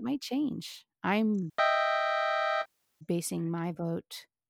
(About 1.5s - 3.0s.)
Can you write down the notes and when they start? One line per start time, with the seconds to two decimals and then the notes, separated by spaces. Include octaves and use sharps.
1.58 D#5 E5 G5